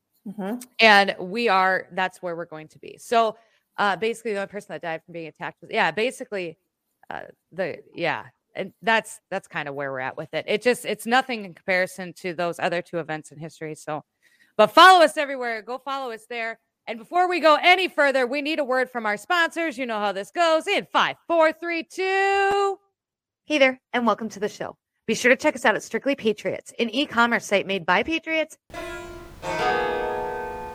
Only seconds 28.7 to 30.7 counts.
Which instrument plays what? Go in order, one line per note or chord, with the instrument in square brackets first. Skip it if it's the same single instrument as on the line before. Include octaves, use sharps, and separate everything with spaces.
[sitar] E4 F4
D#3 F3 A3
[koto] A#3 B3 G#4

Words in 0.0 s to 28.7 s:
Mhm. and we are that's where we're going to be. So uh basically the only person that died from being attacked was yeah basically uh the yeah and that's that's kind of where we're at with it. It just it's nothing in comparison to those other two events in history so. But follow us everywhere. Go follow us there. And before we go any further we need a word from our sponsors. You know how this goes. In five four three two. Hey there and welcome to the show. Be sure to check us out at strictly patriots an e-commerce site made by patriots